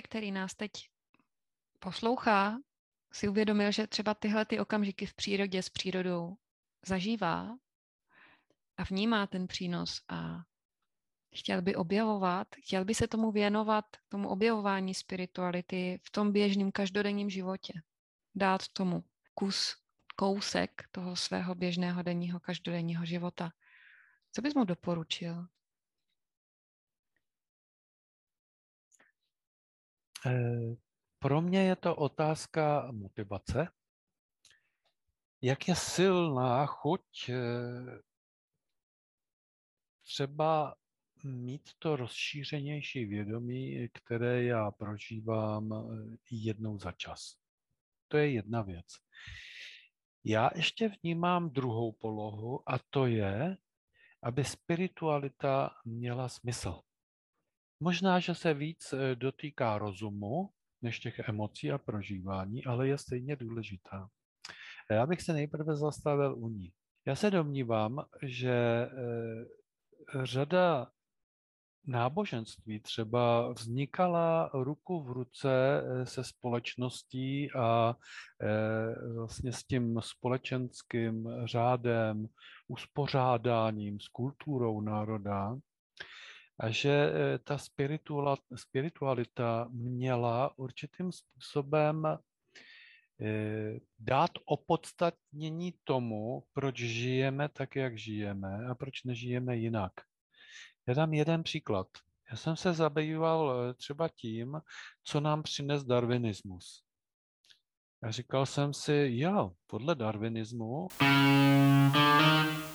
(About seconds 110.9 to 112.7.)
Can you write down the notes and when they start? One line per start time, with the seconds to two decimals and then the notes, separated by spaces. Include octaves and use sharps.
111.01 C#3
111.95 D3
112.19 D#3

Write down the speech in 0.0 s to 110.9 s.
který nás teď poslouchá, si uvědomil, že třeba tyhle ty okamžiky v přírodě s přírodou zažívá a vnímá ten přínos a chtěl by objevovat, chtěl by se tomu věnovat, tomu objevování spirituality v tom běžném každodenním životě. Dát tomu kus, kousek toho svého běžného denního každodenního života. Co bys mu doporučil? Eh, pro mě je to otázka motivace. Jak je silná chuť eh, třeba mít to rozšířenější vědomí, které já prožívám eh, jednou za čas. To je jedna věc. Já ještě vnímám druhou polohu a to je, aby spiritualita měla smysl. Možná, že se víc eh, dotýká rozumu než těch emocí a prožívání, ale je stejně důležitá. Já bych se nejprve zastavil u ní. Já se domnívám, že eh, řada náboženství třeba vznikala ruku v ruce eh, se společností a eh, vlastně s tím společenským řádem, uspořádáním, s kulturou národa, a že eh, ta spiritualita měla určitým způsobem dát opodstatnění tomu, proč žijeme tak, jak žijeme a proč nežijeme jinak. Já dám jeden příklad. Já jsem se zabýval eh, třeba tím, co nám přines darwinismus. A říkal jsem si, jo, podle darwinismu